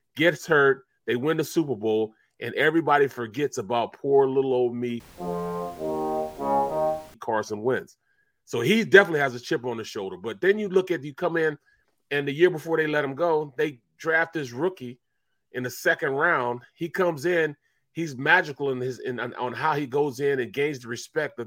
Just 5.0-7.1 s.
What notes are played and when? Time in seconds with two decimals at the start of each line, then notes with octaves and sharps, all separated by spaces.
5.19 F2 F3
5.78 D#2 D#3
6.37 C#2 C#3
6.66 D#2 D#3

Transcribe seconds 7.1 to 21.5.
Carson Wentz. So he definitely has a chip on his shoulder. But then you look at you come in, and the year before they let him go, they draft this rookie in the second round. He comes in he's magical in his in on how he goes in and gains the respect of